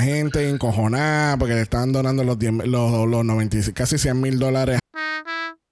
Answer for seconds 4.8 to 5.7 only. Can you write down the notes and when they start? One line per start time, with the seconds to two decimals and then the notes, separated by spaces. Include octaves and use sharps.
4.96 D#4
5.27 E4